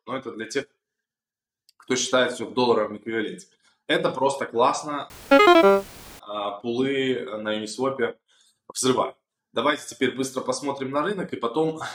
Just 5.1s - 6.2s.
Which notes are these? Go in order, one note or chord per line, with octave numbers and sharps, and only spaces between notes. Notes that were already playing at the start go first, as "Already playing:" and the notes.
C#4
G#4
F4
E4
G3